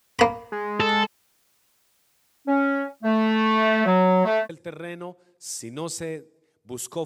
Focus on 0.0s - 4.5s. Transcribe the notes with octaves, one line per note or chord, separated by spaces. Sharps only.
A#3 B5
G#3
A4
C#4
A3
F#3
A3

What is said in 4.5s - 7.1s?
el terreno, si no se buscó